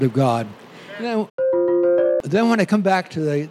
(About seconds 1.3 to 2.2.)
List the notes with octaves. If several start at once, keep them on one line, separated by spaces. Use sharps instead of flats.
C5
F4
F4
C5
D5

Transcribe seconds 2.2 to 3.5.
then, when I come back to the,